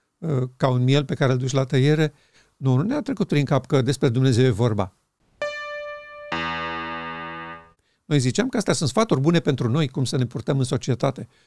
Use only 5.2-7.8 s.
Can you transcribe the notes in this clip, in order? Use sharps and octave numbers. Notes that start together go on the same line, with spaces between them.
D5
E2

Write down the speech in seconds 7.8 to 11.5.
Noi ziceam că astea sunt sfaturi bune pentru noi, cum să ne purtăm în societate.